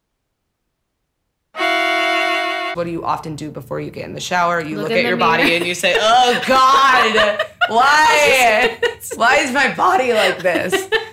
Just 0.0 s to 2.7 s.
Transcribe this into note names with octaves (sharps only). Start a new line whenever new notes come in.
E4 F#4 F5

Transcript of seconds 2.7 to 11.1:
What do you often do before you get in the shower? You look, in at your body and you say, "Oh God, why? Why is my body like this?"